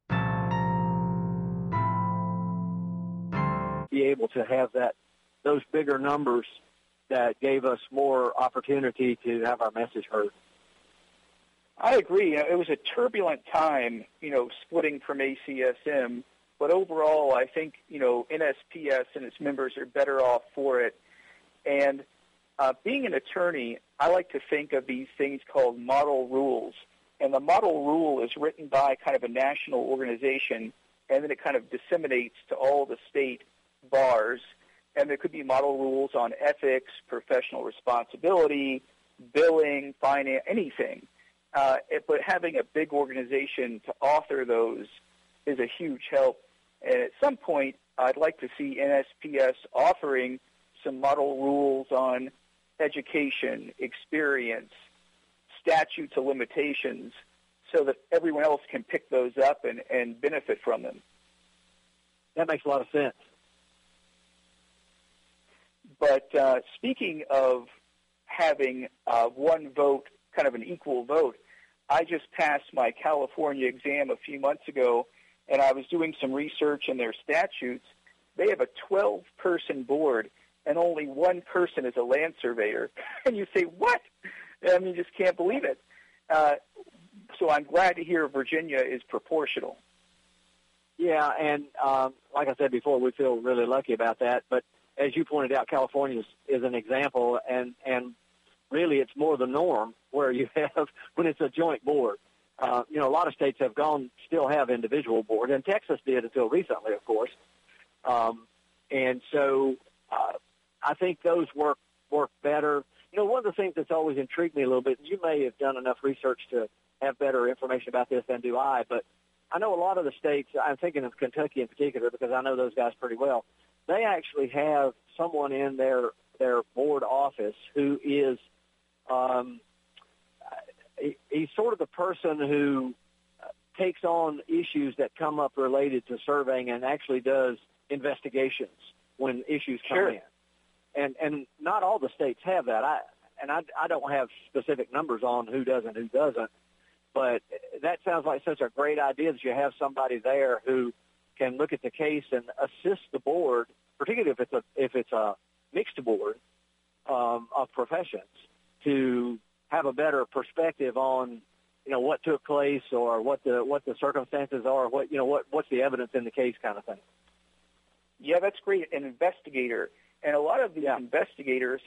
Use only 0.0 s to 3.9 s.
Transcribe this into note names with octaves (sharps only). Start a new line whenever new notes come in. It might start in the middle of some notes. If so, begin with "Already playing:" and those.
C2 A#2 F3 A3 C#4 A5
A#5
A2 F3 A3 C4 B5
D2 D3 G3 C4 C6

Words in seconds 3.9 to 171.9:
be able to have that those bigger numbers that gave us more opportunity to have our message heard. I agree. It was a turbulent time, you know, splitting from ACSM, but overall, I think you know NSPS and its members are better off for it. And uh, being an attorney, I like to think of these things called model rules. And the model rule is written by kind of a national organization, and then it kind of disseminates to all the state bars. And there could be model rules on ethics, professional responsibility, billing, finance, anything. Uh, it, but having a big organization to author those is a huge help. And at some point, I'd like to see NSPS offering some model rules on education, experience, statutes of limitations, so that everyone else can pick those up and, and benefit from them. That makes a lot of sense. But uh, speaking of having uh, one vote, kind of an equal vote, I just passed my California exam a few months ago, and I was doing some research in their statutes. They have a 12-person board, and only one person is a land surveyor. And you say, what? I mean, you just can't believe it. Uh, so I'm glad to hear Virginia is proportional. Yeah, and um, like I said before, we feel really lucky about that. But as you pointed out, California is, is an example, and and really it's more the norm where you have when it's a joint board. Uh, you know, a lot of states have gone still have individual board, and Texas did until recently, of course. Um, and so uh, I think those work work better. You know, one of the things that's always intrigued me a little bit, you may have done enough research to have better information about this than do I, but I know a lot of the states, I'm thinking of Kentucky in particular because I know those guys pretty well, they actually have someone in their, their board office who is, um, he, he's sort of the person who takes on issues that come up related to surveying and actually does investigations when issues come sure. in and and not all the states have that. I and I I don't have specific numbers on who does and who doesn't, but that sounds like such a great idea that you have somebody there who can look at the case and assist the board, particularly if it's a if it's a mixed board um, of professions, to have a better perspective on you know what took place or what the what the circumstances are, what you know what what's the evidence in the case, kind of thing. Yeah, that's great. An investigator and a lot of these Yeah. investigators